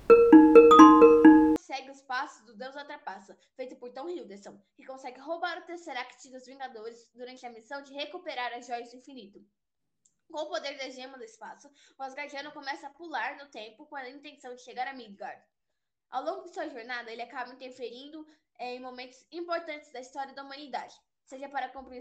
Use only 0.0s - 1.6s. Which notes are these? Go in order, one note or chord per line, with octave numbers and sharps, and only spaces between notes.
A#4
D#4
A#4
D#6
D#4 C6
A#4
D#4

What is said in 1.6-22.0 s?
segue os passos do Deus Atrapassa, feito por Tom Hiddleston, que consegue roubar o Tesseract dos Vingadores durante a missão de recuperar as Joias do Infinito. Com o poder da Gema do Espaço, o Asgardiano começa a pular no tempo com a intenção de chegar a Midgard. Ao longo de sua jornada, ele acaba interferindo eh, em momentos importantes da história da humanidade, seja para cumprir